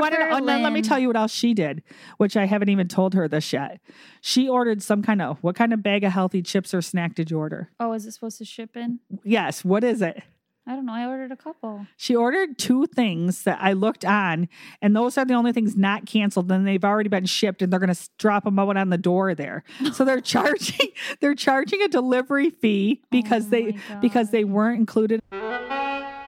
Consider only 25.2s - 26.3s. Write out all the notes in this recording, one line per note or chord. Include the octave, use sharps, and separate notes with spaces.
G3
A3
B3
C#4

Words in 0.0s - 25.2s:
want to, Jennifer oh, no, let me tell you what else she did, which I haven't even told her this yet. She ordered some kind of, what kind of bag of healthy chips or snack did you order? Oh, is it supposed to ship in? Yes, what is it? I don't know. I ordered a couple. She ordered two things that I looked on, and those are the only things not canceled. And they've already been shipped, and they're going to drop them out on the door there. So they're charging they're charging a delivery fee because Oh they my because they weren't included